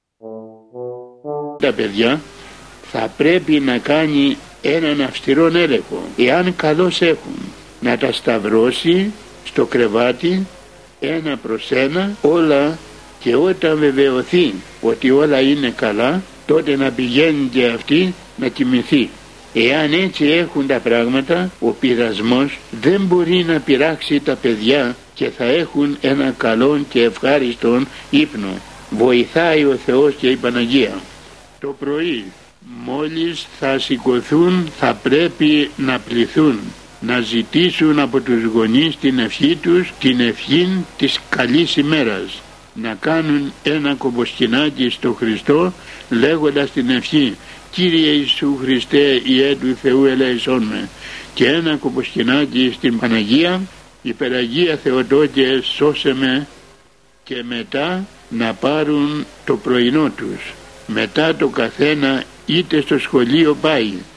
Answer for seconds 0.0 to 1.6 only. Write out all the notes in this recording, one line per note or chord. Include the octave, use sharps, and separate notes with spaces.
A2
B2
D3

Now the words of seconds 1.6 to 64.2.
τα παιδιά θα πρέπει να κάνει έναν αυστηρό έλεγχο. Εάν καλώς έχουν να τα σταυρώσει στο κρεβάτι ένα προς ένα όλα και όταν βεβαιωθεί ότι όλα είναι καλά τότε να πηγαίνει και αυτή να κοιμηθεί. Εάν έτσι έχουν τα πράγματα, ο πειρασμός δεν μπορεί να πειράξει τα παιδιά και θα έχουν ένα καλό και ευχάριστο ύπνο. Βοηθάει ο Θεός και η Παναγία. Το πρωί μόλις θα σηκωθούν θα πρέπει να πληθούν να ζητήσουν από τους γονείς την ευχή τους, την ευχή της καλής ημέρας. Να κάνουν ένα κομποσκινάκι στο Χριστό λέγοντας την ευχή Κύριε Ιησού Χριστέ Ιε του Θεού ελέησόν με και ένα κομποσκινάκι στην Παναγία Υπεραγία Θεοτόκε σώσε με και μετά να πάρουν το πρωινό τους μετά το καθένα είτε στο σχολείο πάει